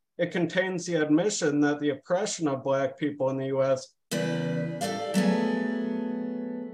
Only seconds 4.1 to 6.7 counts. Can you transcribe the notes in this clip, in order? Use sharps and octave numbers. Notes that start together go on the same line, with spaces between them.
E2 C#3 B4 D5
G4 A4 C5 D5 F5
F#3 A3 B3 G#4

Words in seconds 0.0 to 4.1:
it contains the admission that the oppression of Black people in the US